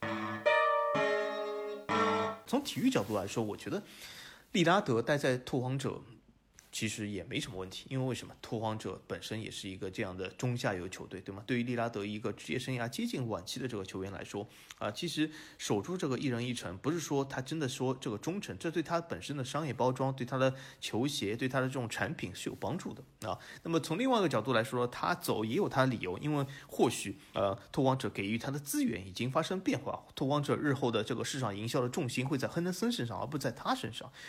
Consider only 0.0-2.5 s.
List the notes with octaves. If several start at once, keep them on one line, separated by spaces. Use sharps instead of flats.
G#2
A#4 D5 D#5
G#3 C#4
G2 A3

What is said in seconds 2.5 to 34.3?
从体育角度来说，我觉得利拉德待在拓荒者。其实也没什么问题，因为为什么？拓荒者本身也是一个这样的中下游球队，对吗？对于利拉德一个职业生涯接近晚期的这个球员来说，啊，其实守住这个一人一城，不是说他真的说这个忠诚，这对他本身的商业包装、对他的球鞋、对他的这种产品是有帮助的啊。那么从另外一个角度来说，他走也有他的理由，因为或许呃，拓荒者给予他的资源已经发生变化，拓荒者日后的这个市场营销的重心会在亨德森身上，而不在他身上